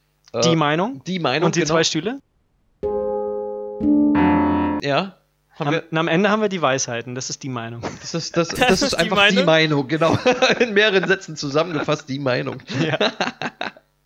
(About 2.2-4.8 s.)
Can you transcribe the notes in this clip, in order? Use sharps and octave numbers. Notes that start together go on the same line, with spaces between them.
G#4 C5
A3 D4
F2 F#3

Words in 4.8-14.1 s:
Ja. Haben Am, wir, am Ende haben wir die Weisheiten, das ist die Meinung. das ist, das, das, Das ist, ist die einfach die Meinung? Meinung, genau. In mehreren Sätzen zusammengefasst, die Meinung. Ja.